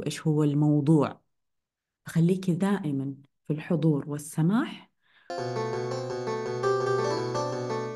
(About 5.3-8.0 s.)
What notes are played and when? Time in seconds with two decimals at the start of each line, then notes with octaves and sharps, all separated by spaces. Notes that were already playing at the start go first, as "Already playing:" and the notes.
Already playing: C4 F4
5.38 B2
5.56 A3
5.73 B2
5.91 C4
6.10 B2
6.27 A3
6.46 B2
6.63 C4 G4
6.81 B2
6.86 G4
6.98 A3
7.05 D4
7.11 E4
7.17 B2
7.35 C4 D4
7.53 B2
7.70 A3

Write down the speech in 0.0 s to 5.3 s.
وإيش هو الموضوع. خليكي دائما في الحضور والسماح